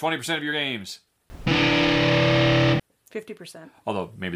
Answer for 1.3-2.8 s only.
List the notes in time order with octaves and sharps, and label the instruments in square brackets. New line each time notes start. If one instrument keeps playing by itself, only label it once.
[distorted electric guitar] E3 D4